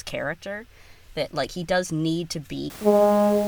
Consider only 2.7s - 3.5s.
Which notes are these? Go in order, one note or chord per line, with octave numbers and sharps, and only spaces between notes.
G#3